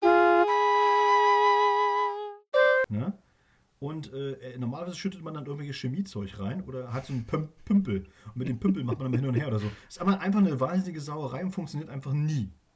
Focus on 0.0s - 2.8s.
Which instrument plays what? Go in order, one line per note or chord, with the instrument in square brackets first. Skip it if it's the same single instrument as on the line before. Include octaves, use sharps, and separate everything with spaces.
[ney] F4 [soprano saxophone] G#4
[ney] B5
[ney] C5 [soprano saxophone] D5